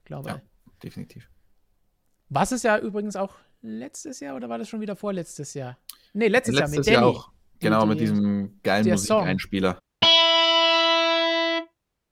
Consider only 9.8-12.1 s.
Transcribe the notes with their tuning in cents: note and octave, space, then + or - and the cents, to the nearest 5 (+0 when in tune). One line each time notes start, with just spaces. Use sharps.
E4 +10 B5 +0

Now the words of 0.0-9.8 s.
glaube ich. Ja, definitiv. Was es ja übrigens auch letztes Jahr oder war das schon wieder vorletztes Jahr? Nee, letztes, letztes Jahr mit Danny. Jahr auch. Genau, mit diesem geilen Musikeinspieler.